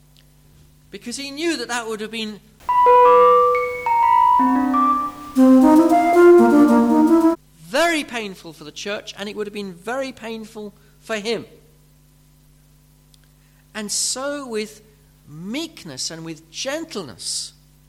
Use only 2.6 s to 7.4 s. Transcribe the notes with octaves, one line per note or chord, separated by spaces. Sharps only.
B5
B4
D6
C#7
A#5
B5
C4
D4
D6
C4
D#4
E4
F5
F4
A#3
D4
A#3
D#4
E4
E4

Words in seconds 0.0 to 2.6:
Because he knew that that would have been